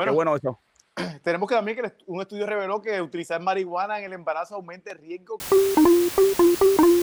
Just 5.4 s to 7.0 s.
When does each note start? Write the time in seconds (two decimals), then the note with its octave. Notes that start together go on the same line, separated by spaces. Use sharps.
5.52 G4
5.77 D#4
5.85 F4
6.18 G4
6.39 F4
6.61 G4
6.79 D#4
6.83 F4